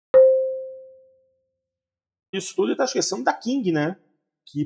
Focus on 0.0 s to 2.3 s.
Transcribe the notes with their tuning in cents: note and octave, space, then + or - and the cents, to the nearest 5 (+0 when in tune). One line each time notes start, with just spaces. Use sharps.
C5 +5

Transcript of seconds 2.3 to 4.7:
disso tudo e está esquecendo da King, né? Que